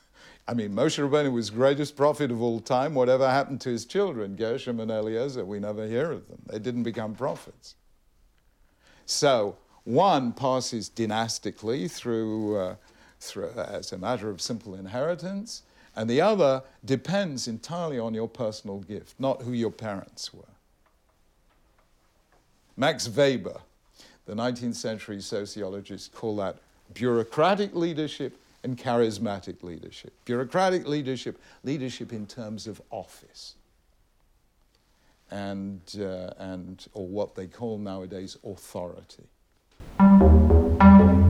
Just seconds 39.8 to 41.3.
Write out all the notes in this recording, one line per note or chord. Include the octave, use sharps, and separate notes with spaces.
G3
D#2
E2
G3
F2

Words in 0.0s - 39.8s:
I mean, Moshe Rabbeinu was greatest prophet of all time. Whatever happened to his children, Gershom and Eliezer, we never hear of them. They didn't become prophets. So one passes dynastically through, uh, through as a matter of simple inheritance, and the other depends entirely on your personal gift, not who your parents were. Max Weber, the 19th century sociologist, called that bureaucratic leadership and charismatic leadership. Bureaucratic leadership, leadership in terms of office, and, uh, and or what they call nowadays authority.